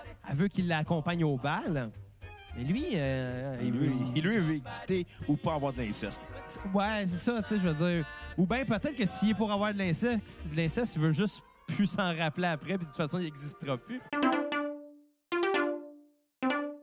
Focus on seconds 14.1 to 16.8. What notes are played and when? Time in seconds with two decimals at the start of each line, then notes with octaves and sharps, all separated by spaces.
14.13 D4
14.22 C4 E4
14.32 D4
14.52 D4
15.32 F4
15.43 G4
15.54 D4 F4
16.43 C4
16.50 D4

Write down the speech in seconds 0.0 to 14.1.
Elle veut qu'il l'accompagne au bal. Mais lui, euh, il veut... Il lui veut exister ou pas avoir de l'inceste. Ouais, c'est ça, tu sais, je veux dire. Ou bien peut-être que s'il est pour avoir de l'inceste, il veut juste plus s'en rappeler après, puis de toute façon, il n'existera plus.